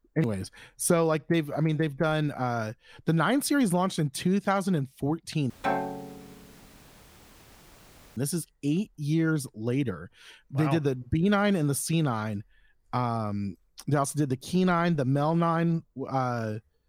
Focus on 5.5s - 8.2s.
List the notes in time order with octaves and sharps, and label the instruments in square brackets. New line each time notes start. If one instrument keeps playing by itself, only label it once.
[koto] C#3 F#3 A3 C4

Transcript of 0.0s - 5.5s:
Anyways, so like they've, I mean, they've done uh the nine series launched in 2014.